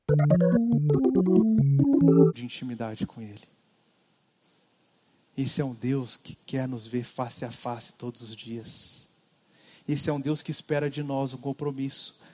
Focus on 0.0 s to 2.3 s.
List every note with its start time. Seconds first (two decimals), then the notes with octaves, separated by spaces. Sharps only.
0.09 D3 A4 B4
0.19 D#5 F5
0.30 F3 C#5 D#5
0.41 B4 C#5
0.52 A#3
0.72 D3
0.90 A4
0.94 C4 F#4 G#4
1.04 F4 G4
1.15 F#3 F4 G4
1.26 E4 F#4
1.36 A3
1.58 C#3
1.79 C#4 D#4
1.93 D#4 F4
2.01 E3
2.08 G4 A4